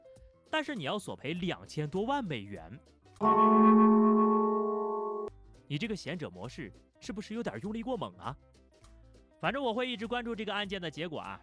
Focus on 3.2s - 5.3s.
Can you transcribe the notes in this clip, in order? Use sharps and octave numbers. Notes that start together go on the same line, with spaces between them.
G#3 A3 F#4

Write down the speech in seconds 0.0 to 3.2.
但是你要索赔两千多万美元，